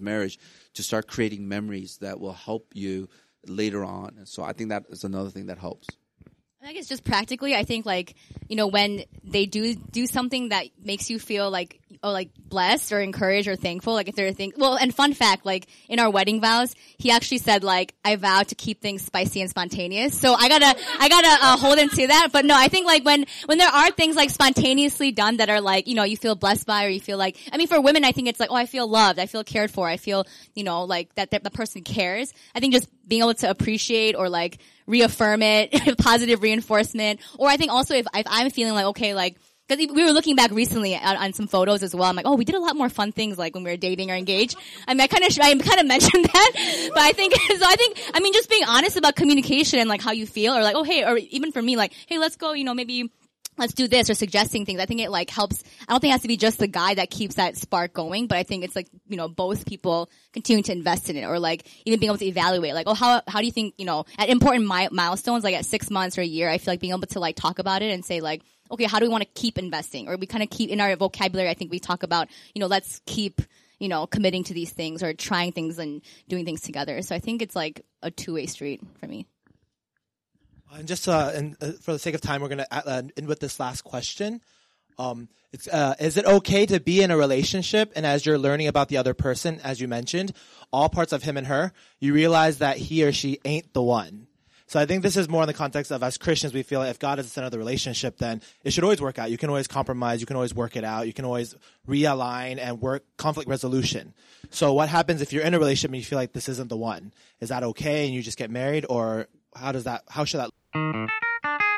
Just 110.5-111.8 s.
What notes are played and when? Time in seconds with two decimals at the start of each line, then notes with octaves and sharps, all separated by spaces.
110.75 D#3
110.94 A2
111.08 A4
111.22 A#4
111.44 D4
111.60 G#4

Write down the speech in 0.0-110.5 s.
marriage to start creating memories that will help you later on. And so I think that is another thing that helps. I it's just practically. I think like you know when they do do something that makes you feel like oh like blessed or encouraged or thankful. Like if they're think well. And fun fact, like in our wedding vows, he actually said like I vow to keep things spicy and spontaneous. So I gotta I gotta uh, hold him to that. But no, I think like when when there are things like spontaneously done that are like you know you feel blessed by or you feel like I mean for women I think it's like oh I feel loved, I feel cared for, I feel you know like that that the person cares. I think just being able to appreciate or like reaffirm it, positive reinforcement. Or I think also if, if I'm feeling like, okay, like, cause we were looking back recently on, on, some photos as well. I'm like, oh, we did a lot more fun things like when we were dating or engaged. I mean, I kind of, I kind of mentioned that, but I think, so I think, I mean, just being honest about communication and like how you feel or like, oh, hey, or even for me, like, hey, let's go, you know, maybe let's do this or suggesting things. I think it like helps. I don't think it has to be just the guy that keeps that spark going, but I think it's like, you know, both people continuing to invest in it or like even being able to evaluate like, oh, how, how do you think, you know, at important mi- milestones, like at six months or a year, I feel like being able to like talk about it and say like, okay, how do we want to keep investing? Or we kind of keep in our vocabulary, I think we talk about, you know, let's keep, you know, committing to these things or trying things and doing things together. So I think it's like a two way street for me. And just uh, and uh, for the sake of time, we're going to uh, end with this last question. Um, it's, uh, is it okay to be in a relationship and as you're learning about the other person, as you mentioned, all parts of him and her, you realize that he or she ain't the one. So I think this is more in the context of as Christians, we feel like if God is the center of the relationship, then it should always work out. You can always compromise. You can always work it out. You can always realign and work conflict resolution. So what happens if you're in a relationship and you feel like this isn't the one? Is that okay and you just get married or how does that, how should that